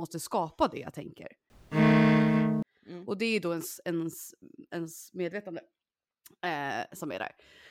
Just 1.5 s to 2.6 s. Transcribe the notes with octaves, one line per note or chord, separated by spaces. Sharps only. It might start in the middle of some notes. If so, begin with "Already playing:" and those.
D#3 A3